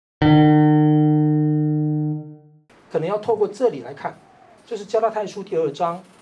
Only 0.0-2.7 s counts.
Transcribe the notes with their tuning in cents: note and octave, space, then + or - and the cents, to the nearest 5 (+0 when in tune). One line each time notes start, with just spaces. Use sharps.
D#3 -45